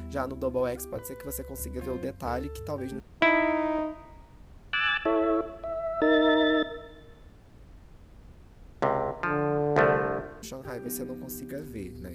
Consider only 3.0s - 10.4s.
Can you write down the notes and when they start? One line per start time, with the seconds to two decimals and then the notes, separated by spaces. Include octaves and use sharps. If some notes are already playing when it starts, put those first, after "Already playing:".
3.22 D#4 E4
4.73 G#5 D6 E6 F#6 A6
5.05 E4 A4 C#5 E5
5.64 E5
6.02 D#4 A#4 E5 A6
8.82 C#2 C3
9.23 D3 F3
9.76 C2 F3 A3